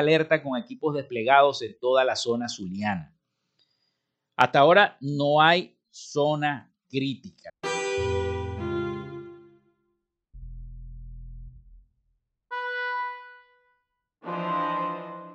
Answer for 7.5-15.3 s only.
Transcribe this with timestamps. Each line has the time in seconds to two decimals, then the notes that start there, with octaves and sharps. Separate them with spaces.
7.64 G4 B4
7.97 F2 A2
8.58 C#3 G#3 F4
10.34 E1
12.51 B4
14.23 E3 F3 D4 C5 D#5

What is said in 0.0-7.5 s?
alerta con equipos desplegados en toda la zona zuliana. Hasta ahora no hay zona crítica.